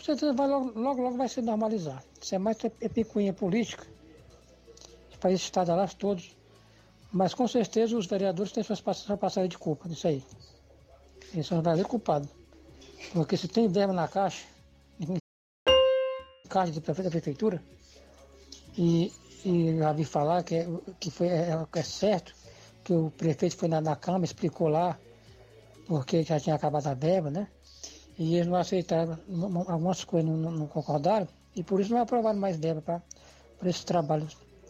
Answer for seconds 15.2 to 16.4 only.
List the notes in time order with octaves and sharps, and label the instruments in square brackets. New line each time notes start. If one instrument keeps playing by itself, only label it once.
[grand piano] C5 F7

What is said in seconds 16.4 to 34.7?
caixa de prefeito da prefeitura, e, e já vi falar que, é, que foi, é, é, certo que o prefeito foi na, na Câmara, explicou lá, porque já tinha acabado a verba, né? E eles não aceitaram, algumas coisas não, não concordaram, e por isso não aprovaram mais verba para esse trabalho